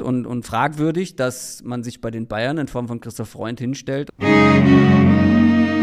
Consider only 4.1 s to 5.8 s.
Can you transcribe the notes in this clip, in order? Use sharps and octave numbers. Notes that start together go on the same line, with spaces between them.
F#2 C#3 G#3 D#4 G#4
C#4 F#4
A#3 D#4